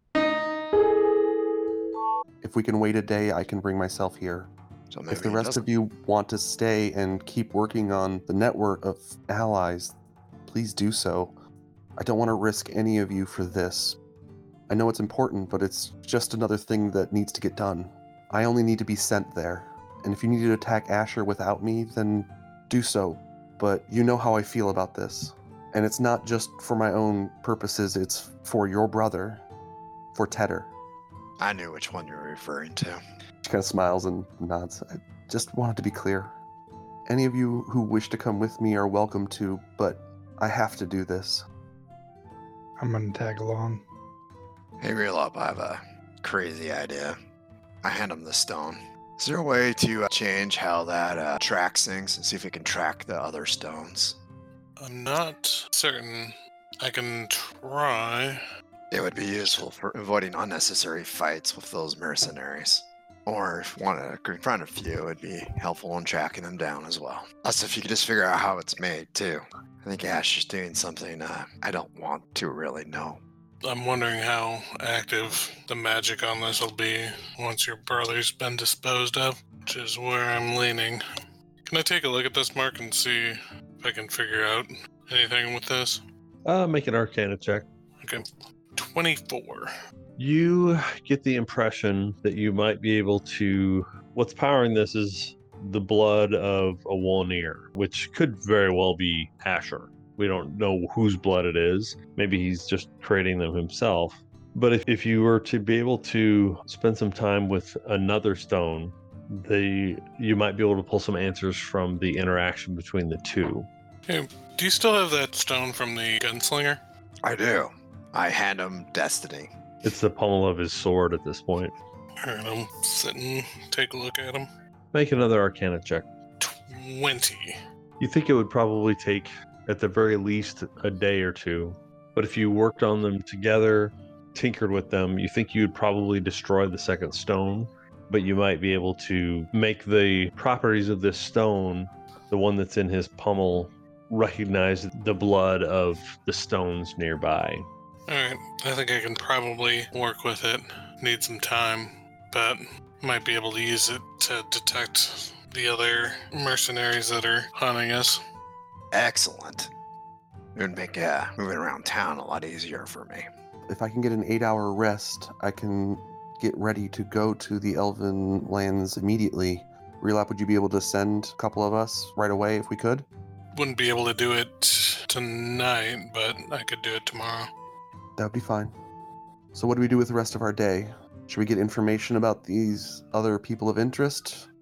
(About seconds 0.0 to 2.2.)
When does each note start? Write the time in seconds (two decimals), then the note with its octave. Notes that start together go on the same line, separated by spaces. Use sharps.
0.15 D#4
0.73 E4 G#4 A4 B4
1.93 B4 A5 C#6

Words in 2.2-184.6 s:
If we can wait a day, I can bring myself here. So if the he rest doesn't. of you want to stay and keep working on the network of allies, please do so. I don't want to risk any of you for this. I know it's important, but it's just another thing that needs to get done. I only need to be sent there. And if you need to attack Asher without me, then do so. But you know how I feel about this. And it's not just for my own purposes, it's for your brother, for Tedder. I knew which one you were referring to. She kind of smiles and nods. I just wanted to be clear. Any of you who wish to come with me are welcome to, but I have to do this. I'm gonna tag along. Hey, Relop, I have a crazy idea. I hand him the stone. Is there a way to uh, change how that uh, tracks things and see if it can track the other stones? I'm not certain. I can try. It would be useful for avoiding unnecessary fights with those mercenaries. Or if you wanted to confront a few, it'd be helpful in tracking them down as well. Plus, if you could just figure out how it's made, too. I think Ash is doing something uh, I don't want to really know. I'm wondering how active the magic on this will be once your brother's been disposed of, which is where I'm leaning. Can I take a look at this, Mark, and see if I can figure out anything with this? Uh, make an Arcana check. Okay. 24. You get the impression that you might be able to. What's powering this is the blood of a Wolnir, which could very well be Asher. We don't know whose blood it is. Maybe he's just creating them himself. But if, if you were to be able to spend some time with another stone, the you might be able to pull some answers from the interaction between the two. Hey, do you still have that stone from the gunslinger? I do. I hand him Destiny. It's the pommel of his sword at this point. Alright, I'm sitting, take a look at him. Make another Arcana check. 20. You think it would probably take, at the very least, a day or two. But if you worked on them together, tinkered with them, you think you'd probably destroy the second stone. But you might be able to make the properties of this stone, the one that's in his pummel, recognize the blood of the stones nearby. Alright, I think I can probably work with it. Need some time, but might be able to use it to detect the other mercenaries that are hunting us. Excellent. It would make uh, moving around town a lot easier for me. If I can get an eight hour rest, I can get ready to go to the Elven lands immediately. Relop, would you be able to send a couple of us right away if we could? Wouldn't be able to do it tonight, but I could do it tomorrow. That would be fine. So, what do we do with the rest of our day? Should we get information about these other people of interest?